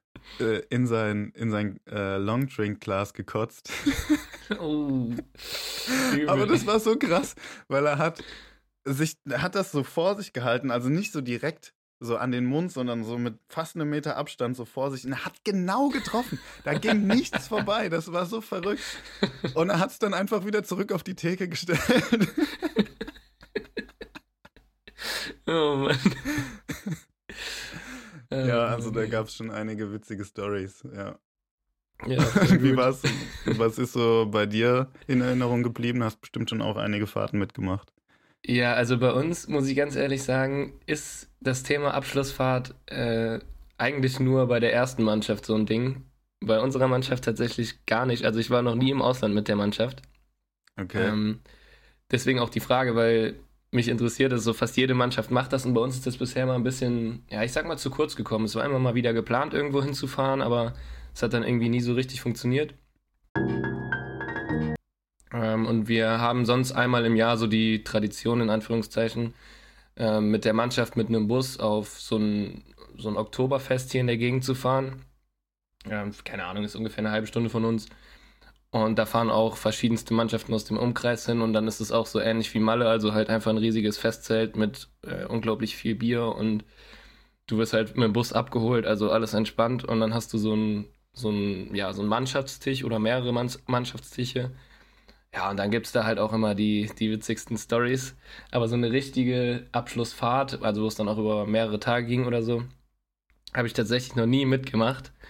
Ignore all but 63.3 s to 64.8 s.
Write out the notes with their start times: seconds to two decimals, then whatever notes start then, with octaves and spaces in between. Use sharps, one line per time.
63.36 C2 A#2 G3 G#6
63.64 G#6
63.92 G6
64.21 G#6
64.28 A#6
64.36 G#6
64.49 D#2 D#3 A#3 A#6